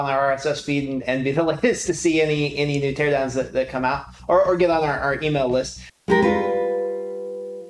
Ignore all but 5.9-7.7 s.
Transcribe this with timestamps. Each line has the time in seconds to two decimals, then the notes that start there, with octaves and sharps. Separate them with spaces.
6.08 G#3 G4 A#4
6.22 G3 F4 B4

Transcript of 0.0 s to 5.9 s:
on our RSS feed and, and be the latest to see any any new teardowns that, that come out, or, or get on our, our email list.